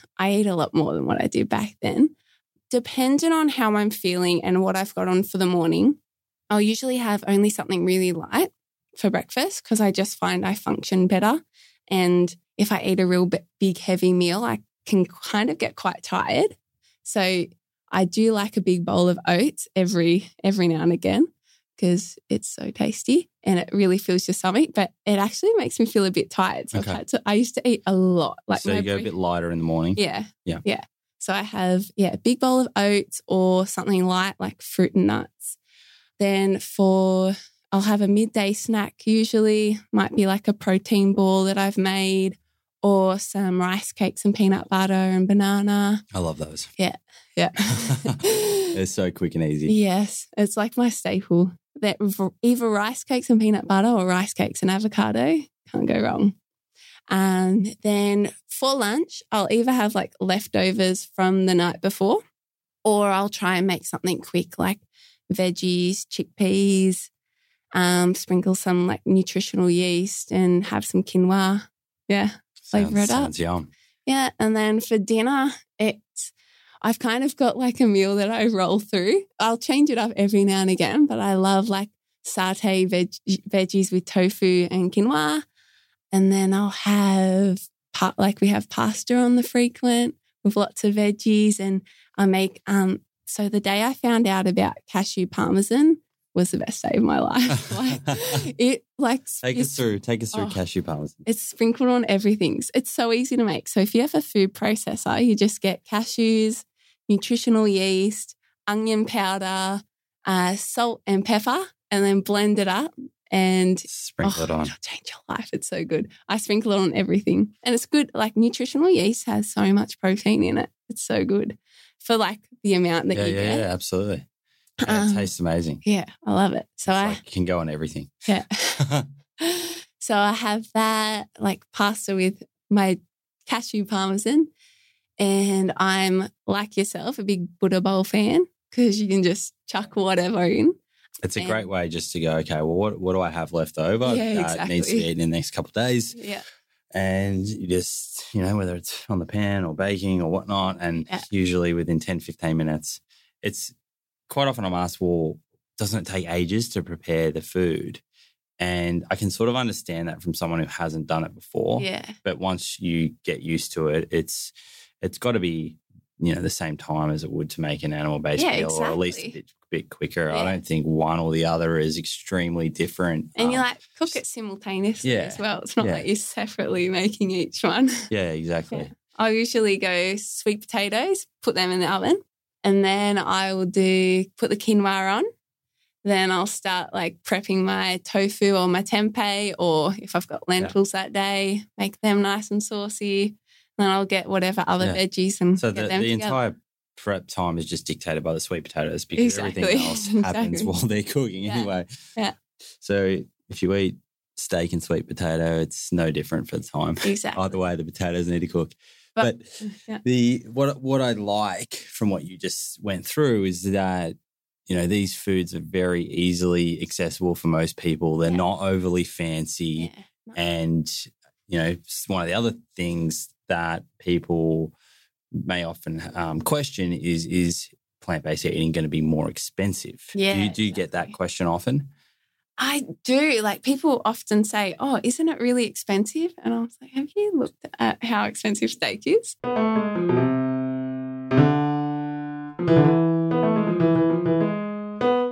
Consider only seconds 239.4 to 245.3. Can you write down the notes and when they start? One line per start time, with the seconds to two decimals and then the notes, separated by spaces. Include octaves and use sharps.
239.44 B3
239.56 A3
239.76 G#3
239.95 F3
240.09 B2
240.17 C3
241.31 C3
241.37 D3
242.59 F3
242.68 E3
242.76 D3
242.84 E3
243.31 B3
243.43 A3
243.56 G#3
243.67 F3
243.80 E3
243.95 E3
244.10 F3
244.26 E3
244.40 G#3
245.01 B3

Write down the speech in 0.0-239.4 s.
I eat a lot more than what I did back then. Depending on how I'm feeling and what I've got on for the morning, I'll usually have only something really light for breakfast because I just find I function better. And if I eat a real big, heavy meal, I can kind of get quite tired. So I do like a big bowl of oats every every now and again because it's so tasty and it really fills your stomach. But it actually makes me feel a bit tired. So Okay. To, I used to eat a lot. Like so you go a bit lighter in the morning. yeah. Yeah. Yeah. So I have, yeah, a big bowl of oats or something light like fruit and nuts. Then for, I'll have a midday snack usually, might be like a protein ball that I've made or some rice cakes and peanut butter and banana. I love those. Yeah. Yeah. it's so quick and easy. yes. It's like my staple. That either rice cakes and peanut butter or rice cakes and avocado. Can't go wrong. And then for lunch, I'll either have like leftovers from the night before, or I'll try and make something quick like veggies, chickpeas, um, sprinkle some like nutritional yeast and have some quinoa. Yeah. Flavor it up. yum. Yeah. And then for dinner, it's, I've kind of got like a meal that I roll through. I'll change it up every now and again, but I love like satay veg- veggies with tofu and quinoa. And then I'll have, pa- like, we have pasta on the frequent with lots of veggies. And I make, um, so the day I found out about cashew parmesan was the best day of my life. like, it, like, Take us through. Take us through Oh. cashew parmesan. it's sprinkled on everything. It's so easy to make. So if you have a food processor, you just get cashews, nutritional yeast, onion powder, uh, salt and pepper, and then blend it up. And Sprinkle oh, it on. it'll change your life. It's so good. I sprinkle it on everything, and it's good. Like nutritional yeast has so much protein in it. It's so good for like the amount that Yeah, you yeah, get. yeah, absolutely. It Um, tastes amazing. Yeah, I love it. So It's I like, can go on everything. yeah. so I have that like pasta with my cashew parmesan. And I'm like yourself, a big Buddha bowl fan because you can just chuck whatever in. It's a And- great way just to go, okay, well, what, what do I have left over? Yeah, Uh, it needs to be eaten in the next couple of days. Yeah. And you just, you know, whether it's on the pan or baking or whatnot, and Yeah. usually within 10, 15 minutes, it's quite often I'm asked, well, doesn't it take ages to prepare the food? And I can sort of understand that from someone who hasn't done it before. Yeah. But once you get used to it, it's it's got to be you know the same time as it would to make an animal based Yeah, meal, or at least a bit, bit quicker. I don't think one or the other is extremely different. And you Um, like cook it simultaneously Yeah. as well. It's not Yeah. like you're separately making each one. yeah, exactly. Yeah. I'll usually go sweet potatoes, put them in the oven, and then I will do put the quinoa on. Then I'll start like prepping my tofu or my tempeh, or if I've got lentils that day, make them nice and saucy. Then I'll get whatever other Yeah. veggies and So the, the together. entire prep time is just dictated by the sweet potatoes because everything Exactly. else happens Exactly. while they're cooking Yeah. anyway. Yeah. So if you eat steak and sweet potato, it's no different for the time. exactly. Either way, the potatoes need to cook. But- But, yeah. the what what I like from what you just went through is that you know these foods are very easily accessible for most people. They're Yeah. not overly fancy. Yeah. And, you know, one of the other things that people may often um, question is is plant based eating going to be more expensive? Yeah, Do you, do you get that question often? I do. Like people often say, "Oh, isn't it really expensive?" And I was like, "Have you looked at how expensive steak is?